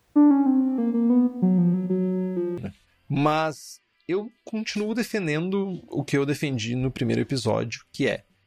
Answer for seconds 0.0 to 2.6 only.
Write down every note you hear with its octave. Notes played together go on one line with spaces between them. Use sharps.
D4
C#4
C4
A#3
A#3
B3
F#3
F3
F#3
F#3
F3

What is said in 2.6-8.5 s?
né? Mas eu continuo defendendo o que eu defendi no primeiro episódio, que é